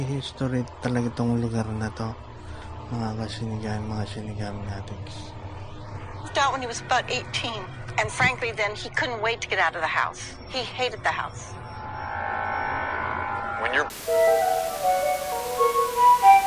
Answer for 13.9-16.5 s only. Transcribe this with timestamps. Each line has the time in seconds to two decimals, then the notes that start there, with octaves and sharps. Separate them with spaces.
14.07 A#4 E5
14.27 G5
14.42 F#5
14.55 E5
14.69 D5
14.83 C#5 F#5
15.03 D5
15.21 C#5
15.32 A#4
15.40 B4
15.58 A#4 C#6
15.78 B4
15.96 B5
16.23 G5